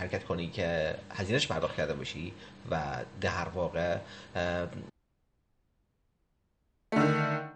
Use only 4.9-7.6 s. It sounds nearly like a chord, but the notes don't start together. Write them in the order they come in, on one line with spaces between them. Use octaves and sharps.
A3 D3 D#3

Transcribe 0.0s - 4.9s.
حرکت کنی که هزینهش پرداخت کرده باشی و در واقع